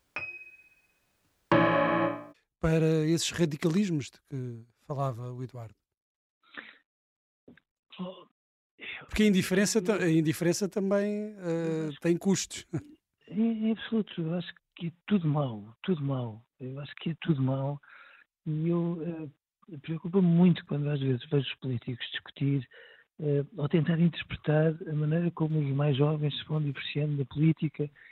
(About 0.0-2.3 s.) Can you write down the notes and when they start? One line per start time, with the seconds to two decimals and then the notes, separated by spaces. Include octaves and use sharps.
0.16 D#7
1.51 A#1 E3 C#5